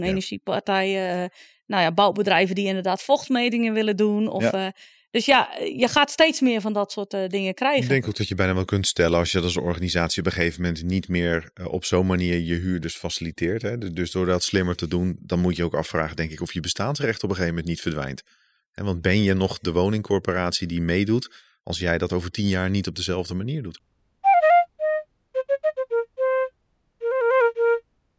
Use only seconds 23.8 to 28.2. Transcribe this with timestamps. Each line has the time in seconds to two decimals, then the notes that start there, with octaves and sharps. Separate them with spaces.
24.24 G5
24.34 F5
24.42 D#5
24.50 F5
24.80 D#5
25.35 C5
25.49 C#5
25.64 D#5
25.77 C5
25.91 A#4
26.18 C5
27.02 A#4
27.11 C5
27.21 A#4
27.31 C5
27.41 A#4
27.57 A#4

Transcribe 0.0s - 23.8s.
Energiepartijen, nou ja, bouwbedrijven die inderdaad vochtmetingen willen doen. Of, uh, dus ja, je gaat steeds meer van dat soort uh, dingen krijgen. Ik denk ook dat je bijna wel kunt stellen als je als organisatie op een gegeven moment niet meer uh, op zo'n manier je huurders faciliteert. Hè, dus door dat slimmer te doen, dan moet je ook afvragen, denk ik, of je bestaansrecht op een gegeven moment niet verdwijnt. Want ben je nog de woningcorporatie die meedoet? Als jij dat over tien jaar niet op dezelfde manier doet.